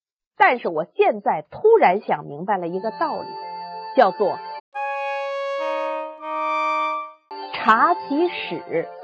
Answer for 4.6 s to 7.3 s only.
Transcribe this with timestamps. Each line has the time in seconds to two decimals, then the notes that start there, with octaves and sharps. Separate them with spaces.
4.76 C#5 G#5
5.60 D#4
6.21 D#4 D6